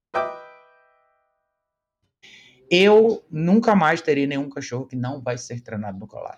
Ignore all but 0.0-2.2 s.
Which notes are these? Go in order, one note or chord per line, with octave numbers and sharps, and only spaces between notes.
B4 D#5 E5 G5 D6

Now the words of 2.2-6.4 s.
eu nunca mais terei nenhum cachorro que não vai ser treinado no colar.